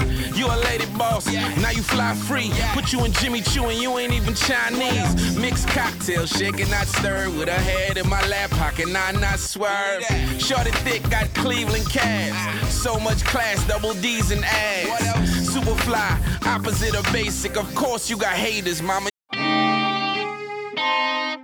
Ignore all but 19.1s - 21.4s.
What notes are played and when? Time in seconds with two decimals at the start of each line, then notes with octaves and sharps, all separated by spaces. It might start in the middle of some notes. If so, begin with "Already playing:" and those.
19.33 C#3 A3 D#4 G4 G5 D6
20.12 G#4
20.78 C4 D#4 A5 C6